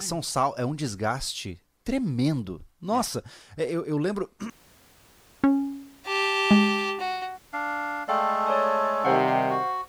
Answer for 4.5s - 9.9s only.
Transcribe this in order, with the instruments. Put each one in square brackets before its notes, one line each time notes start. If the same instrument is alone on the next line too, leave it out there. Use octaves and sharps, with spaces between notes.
[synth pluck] C#4
[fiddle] G4 A5
[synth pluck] G#3
[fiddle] F#4
[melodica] D4 F5
[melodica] G#3 A3 A4 [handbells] D5 F5 G5
[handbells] C#5 D5 G#5
[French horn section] C3 D#3 G3 [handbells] C5 F5 F#5
[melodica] F#4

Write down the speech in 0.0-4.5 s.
São Sal é um desgaste tremendo. Nossa, é, eu, eu lembro,